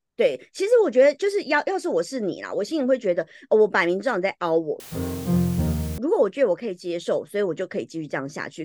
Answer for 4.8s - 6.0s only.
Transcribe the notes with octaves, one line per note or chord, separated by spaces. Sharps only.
F2 C3 D#3
F2 C3 F3
D#2 D#3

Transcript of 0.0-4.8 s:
对，其实我觉得就是要要是我是你啦，我心里会觉得，哦，我摆明知道你在凹我。